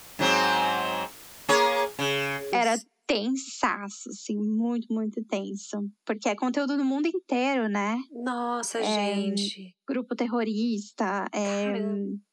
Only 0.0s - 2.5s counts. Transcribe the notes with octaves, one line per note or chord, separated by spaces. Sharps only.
G#2 F#3 C4
A#3 G#4 C#5
C#3